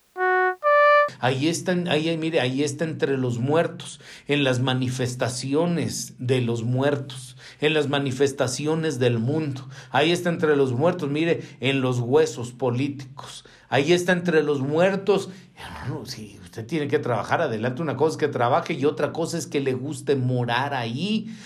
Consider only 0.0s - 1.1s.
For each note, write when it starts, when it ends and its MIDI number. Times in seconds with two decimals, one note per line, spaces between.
0.18 0.49 66
0.65 1.05 74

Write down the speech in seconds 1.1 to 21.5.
Ahí están, ahí, mire, ahí está entre los muertos, en las manifestaciones de los muertos, en las manifestaciones del mundo. Ahí está entre los muertos, mire, en los huesos políticos. Ahí está entre los muertos. Hermano, sí, Usted tiene que trabajar adelante. Una cosa es que trabaje y otra cosa es que le guste morar ahí.